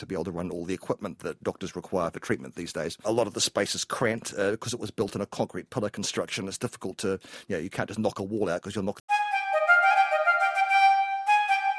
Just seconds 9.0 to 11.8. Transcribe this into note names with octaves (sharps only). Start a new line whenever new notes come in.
G#5
G5
D#5
F5
G5
G#5
G5
D#5
F5
G5
G5
G5
G#5
G5